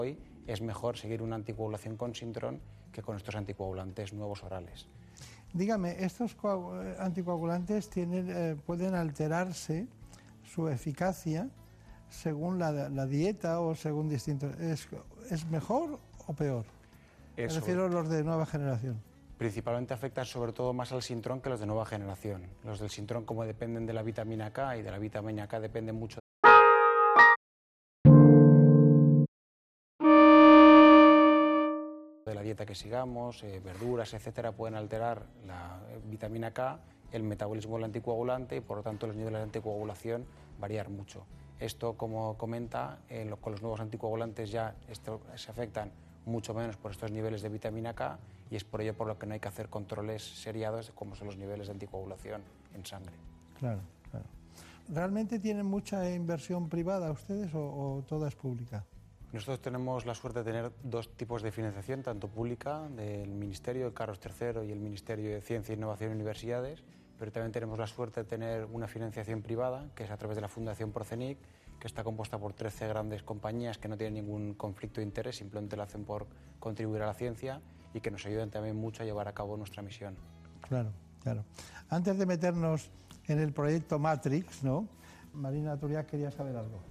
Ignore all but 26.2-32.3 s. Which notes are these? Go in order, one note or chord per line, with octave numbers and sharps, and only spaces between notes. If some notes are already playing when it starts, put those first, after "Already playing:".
G#4 A#4 C5 D#6
A#5 D6
D3 E3 A#3 C5
D#4 D5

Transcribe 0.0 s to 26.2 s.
hoy es mejor seguir una anticoagulación con sintrón que con estos anticoagulantes nuevos orales. Dígame, ¿estos anticoagulantes tienen, eh, pueden alterarse su eficacia según la, dieta o según distintos... ¿Es, ¿Es, mejor o peor? Es Me refiero a los de nueva generación principalmente afectan sobre todo más al sintrón que los de nueva generación. Los del sintrón, como dependen de la vitamina K y de la vitamina K dependen mucho